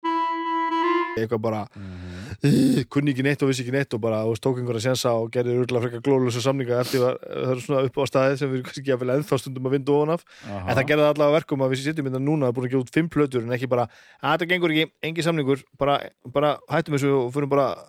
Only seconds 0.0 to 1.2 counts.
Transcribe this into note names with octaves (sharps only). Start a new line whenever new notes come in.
E4
E4
E4
F4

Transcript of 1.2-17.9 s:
eitthvað bara uh, kunni ekki neitt og vissi ekki neitt og bara tók einhverja sensa og gerði urlega frekar glólusu samninga eftir að það er svona upp á staðið sem við erum kannski að ennþá stundum að vinda ofan af. En það gerði það allavega að verkum að við sitjum þetta núna búin að gefa út fimm plötur en ekki bara að þetta gengur ekki, engi samningur bara, bara hættum þessu og fyrir bara